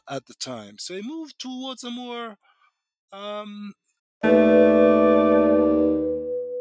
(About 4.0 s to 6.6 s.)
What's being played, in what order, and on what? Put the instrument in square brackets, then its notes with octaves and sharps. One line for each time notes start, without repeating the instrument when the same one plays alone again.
[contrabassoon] D#2 [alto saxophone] A3 [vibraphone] B4 [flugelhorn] D5